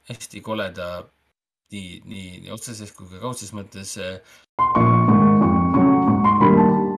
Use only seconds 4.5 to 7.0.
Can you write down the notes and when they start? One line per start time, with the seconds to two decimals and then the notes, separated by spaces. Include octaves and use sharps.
4.59 C6
4.75 A#1 C#6
5.08 G#2 D#3 G#3 C#6
5.41 F2 C#6
5.74 C#3 F#3 A3 C#4 C#6
6.07 G#2 C#6
6.24 C6
6.40 D#3 G3 A#3 D4 B5
6.57 A5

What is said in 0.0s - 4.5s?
hästi koleda nii, nii, nii otseses kui ka kaudses mõttes äh,